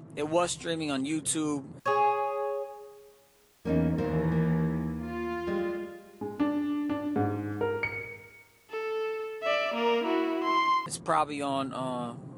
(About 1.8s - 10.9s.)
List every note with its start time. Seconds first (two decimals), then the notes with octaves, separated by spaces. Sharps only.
1.86 G#4 C#5
3.65 E2 A#3 C#4 D#4
3.98 D#2 A#2 E3 A#4 C5
4.32 A#3
5.00 F4
5.47 G3 G#3
6.21 G#3
6.40 D4
6.89 D4
7.16 G#2
7.61 A#4
7.83 C#7
8.70 A4
9.42 D5 E5
9.75 A#3 A#4
10.04 E4 F#4
10.44 C6